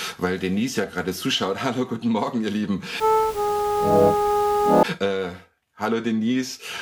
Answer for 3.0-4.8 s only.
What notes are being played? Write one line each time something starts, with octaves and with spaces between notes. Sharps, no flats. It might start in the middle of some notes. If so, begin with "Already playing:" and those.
Already playing: A4
G#4
G2 E3 G#3
F3 G#3 B3 D4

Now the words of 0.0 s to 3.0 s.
weil Denise ja gerade zuschaut. Hallo, guten Morgen, ihr Lieben.